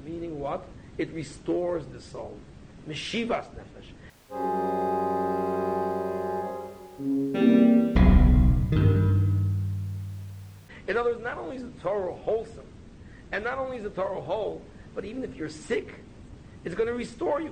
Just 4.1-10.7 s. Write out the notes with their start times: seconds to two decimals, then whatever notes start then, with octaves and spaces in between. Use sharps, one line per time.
4.31 F#2 G3 C#4 G#4 C5
6.99 C#3
7.34 E2 G3 A#3 C4
7.95 D1 B1 C#3
8.72 G2 D#3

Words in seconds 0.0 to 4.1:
Meaning what? It restores the soul. Meshivas Nefesh.